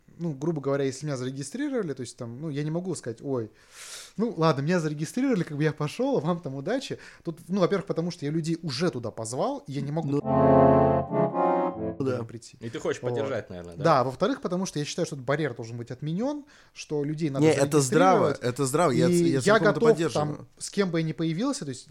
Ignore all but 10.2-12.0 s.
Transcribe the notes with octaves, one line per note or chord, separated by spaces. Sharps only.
F2 C#3 A3 C4
C#3 E3 F3 G#3 A3 D4
F3 F#3 C4 C#4 D#4 F4
F2 A2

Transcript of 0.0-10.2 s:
ну, грубо говоря, если меня зарегистрировали, то есть там, ну, я не могу сказать, ой, ну, ладно, меня зарегистрировали, как бы я пошел, а вам там удачи. Тут, ну, во-первых, потому что я людей уже туда позвал, и я не могу Ну